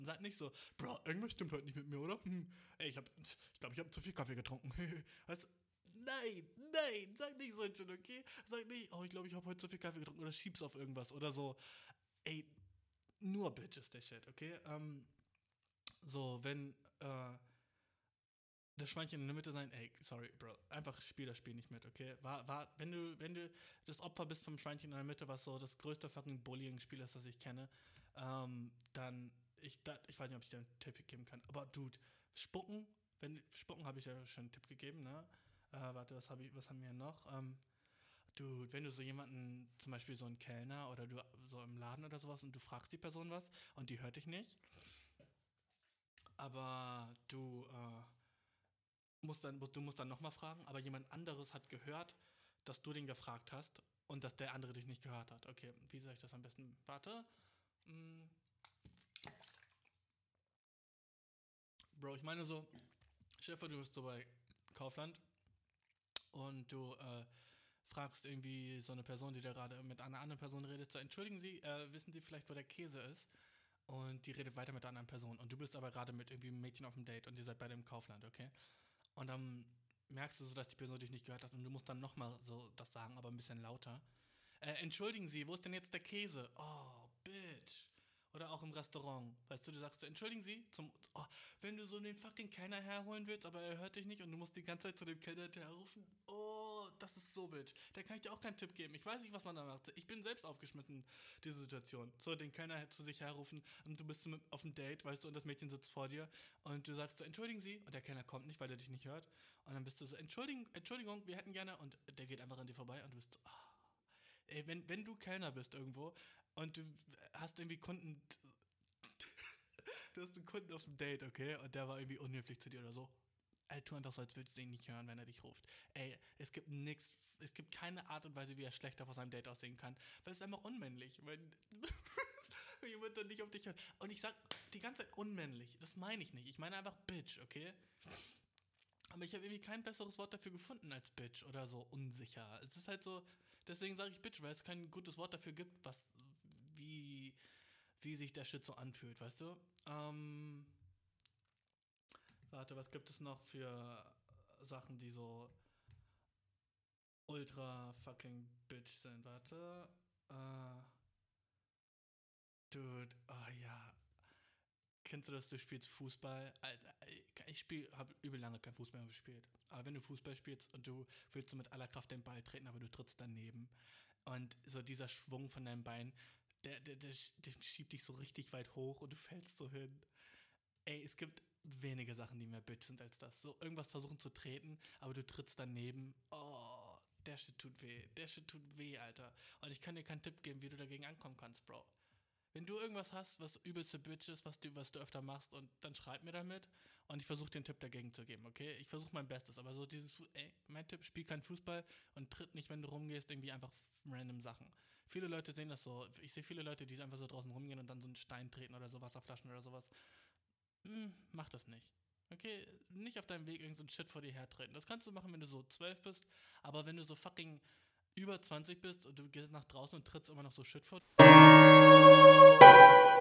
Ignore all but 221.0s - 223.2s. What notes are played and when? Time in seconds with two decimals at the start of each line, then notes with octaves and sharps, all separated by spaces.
221.19 D#3 D4 C#5
222.61 B4 G5